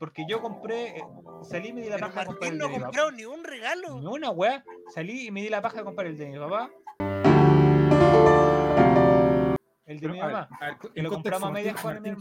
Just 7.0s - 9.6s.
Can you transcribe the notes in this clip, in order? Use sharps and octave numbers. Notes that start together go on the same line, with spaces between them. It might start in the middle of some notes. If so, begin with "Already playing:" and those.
Already playing: G2 D4
D2 D3 F3 G4
D4
F4
A4
D5
D5
D2 C3 F3 F5
D5